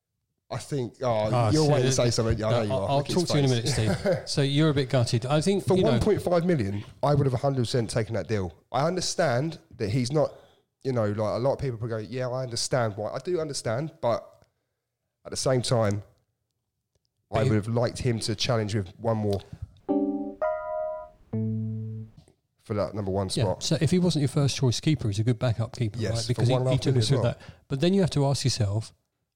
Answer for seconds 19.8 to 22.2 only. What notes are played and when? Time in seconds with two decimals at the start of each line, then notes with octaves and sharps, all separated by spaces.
19.89 G#3 C#4 D4 G4
20.42 D#5 F5 B5
21.33 A2 A3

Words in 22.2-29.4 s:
for that number one Yeah. spot. So if he wasn't your first choice keeper, he's a good backup keeper, Yes, right? Because he, one and a he took us through well. that. But then you have to ask yourself,